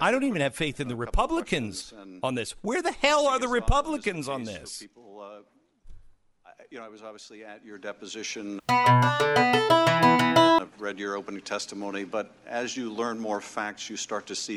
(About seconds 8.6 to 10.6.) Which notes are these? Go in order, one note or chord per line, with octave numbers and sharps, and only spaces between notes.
B3
B2
D4
D3
B3
A4
E4
E3
B3
E3
E4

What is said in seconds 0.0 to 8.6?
I don't even have faith in the Republicans on this. Where the hell are the Take us off Republicans on this? Uh, I- you know, I was obviously at your deposition.